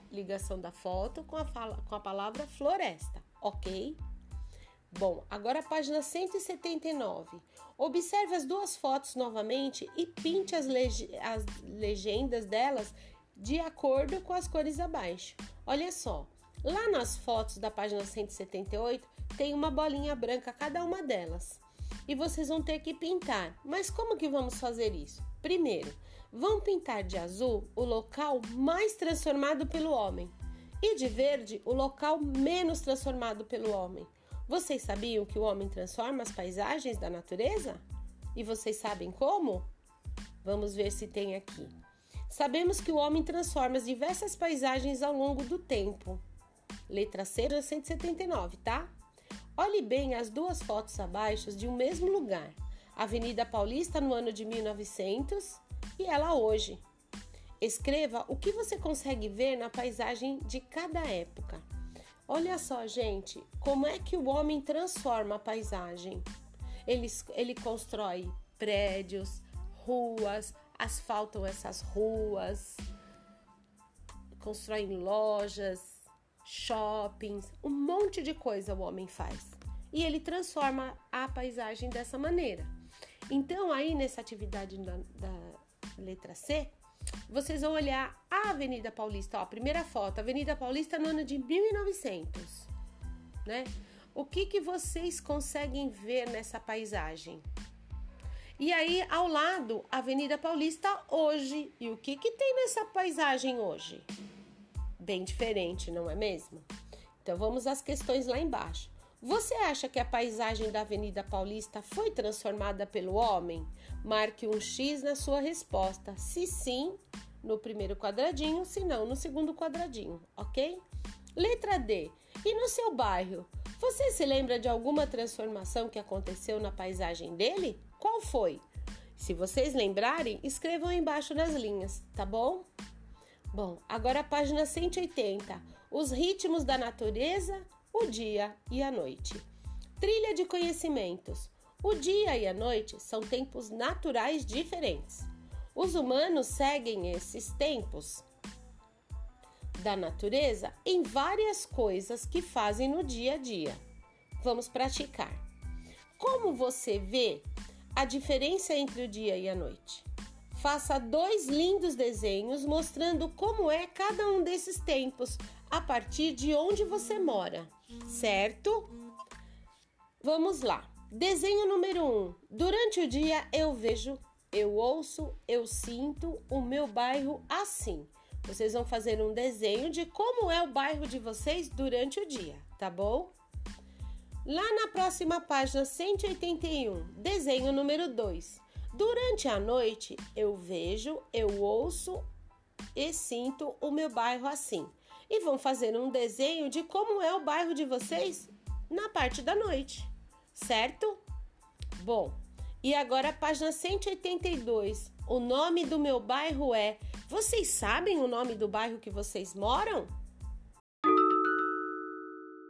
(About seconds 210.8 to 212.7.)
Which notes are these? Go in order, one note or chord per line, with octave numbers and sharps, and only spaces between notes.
D#4 F#4 A4 D#6
E6
E6
F#6
E6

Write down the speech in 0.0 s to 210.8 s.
ligação da foto com a, com a palavra floresta, ok? Bom, agora a página 179. Observe as duas fotos novamente e pinte as, leg as legendas delas de acordo com as cores abaixo. Olha só, Lá nas fotos da página 178 tem uma bolinha branca cada uma delas. E vocês vão ter que pintar. Mas como que vamos fazer isso? Primeiro, vão pintar de azul o local mais transformado pelo homem e de verde o local menos transformado pelo homem. Vocês sabiam que o homem transforma as paisagens da natureza? E vocês sabem como? Vamos ver se tem aqui. Sabemos que o homem transforma as diversas paisagens ao longo do tempo. Letra C, 179, tá? Olhe bem as duas fotos abaixo de um mesmo lugar. Avenida Paulista no ano de 1900 e ela hoje. Escreva o que você consegue ver na paisagem de cada época. Olha só, gente, como é que o homem transforma a paisagem. Ele, ele constrói prédios, ruas, asfaltam essas ruas, constrói lojas, shoppings, um monte de coisa o homem faz. E ele transforma a paisagem dessa maneira. Então, aí nessa atividade da, da letra C, vocês vão olhar a Avenida Paulista, ó, primeira foto, Avenida Paulista no ano de 1900, né? O que que vocês conseguem ver nessa paisagem? E aí, ao lado, Avenida Paulista hoje. E o que que tem nessa paisagem hoje? bem diferente, não é mesmo? Então vamos às questões lá embaixo. Você acha que a paisagem da Avenida Paulista foi transformada pelo homem? Marque um X na sua resposta. Se sim, no primeiro quadradinho, se não, no segundo quadradinho, ok? Letra D. E no seu bairro? Você se lembra de alguma transformação que aconteceu na paisagem dele? Qual foi? Se vocês lembrarem, escrevam embaixo nas linhas, tá bom? Bom, agora a página 180. Os ritmos da natureza, o dia e a noite. Trilha de conhecimentos. O dia e a noite são tempos naturais diferentes. Os humanos seguem esses tempos da natureza em várias coisas que fazem no dia a dia. Vamos praticar. Como você vê a diferença entre o dia e a noite? Faça dois lindos desenhos mostrando como é cada um desses tempos a partir de onde você mora, certo? Vamos lá. Desenho número 1. Um. Durante o dia eu vejo, eu ouço, eu sinto o meu bairro assim. Vocês vão fazer um desenho de como é o bairro de vocês durante o dia, tá bom? Lá na próxima página 181, desenho número 2. Durante a noite, eu vejo, eu ouço e sinto o meu bairro assim. E vão fazer um desenho de como é o bairro de vocês na parte da noite, certo? Bom, e agora a página 182. O nome do meu bairro é. Vocês sabem o nome do bairro que vocês moram?